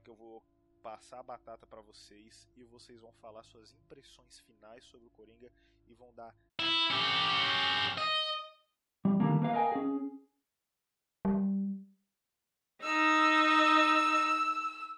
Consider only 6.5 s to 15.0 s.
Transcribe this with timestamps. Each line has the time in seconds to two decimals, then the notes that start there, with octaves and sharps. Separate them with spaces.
6.59 E4
6.90 C#4 G4
7.98 D#5
9.05 G3
9.20 D3 D#3 G3 A3 A#3
9.42 A#3 B4 F5
9.53 A#4 D#5 F5 G5 G#5
9.72 C#4 G#4
11.25 G3
12.83 D#4 E6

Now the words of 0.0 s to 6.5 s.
que eu vou passar a batata pra vocês e vocês vão falar suas impressões finais sobre o Coringa e vão dar